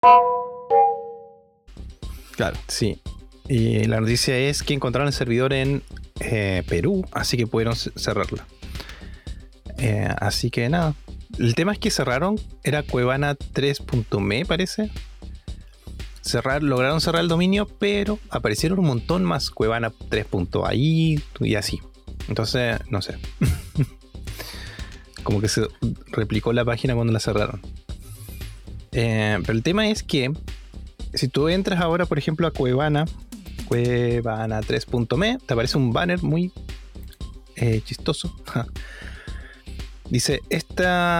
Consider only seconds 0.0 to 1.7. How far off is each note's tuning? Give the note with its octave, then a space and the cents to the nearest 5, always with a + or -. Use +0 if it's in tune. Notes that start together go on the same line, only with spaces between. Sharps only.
B4 +0 F5 +30 B5 +0
A#4 +0 C#5 +0 G5 +45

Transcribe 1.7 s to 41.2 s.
Claro. Sí. Y la noticia es que encontraron el servidor en eh, Perú, así que pudieron cerrarla. Eh, así que nada. El tema es que cerraron, era Cuevana 3.me, parece. Cerrar, lograron cerrar el dominio, pero aparecieron un montón más Cuevana 3.ai y así. Entonces, no sé. Como que se replicó la página cuando la cerraron. Eh, pero el tema es que si tú entras ahora, por ejemplo, a Cuevana, Cuevana 3.me, te aparece un banner muy eh, chistoso. Dice, este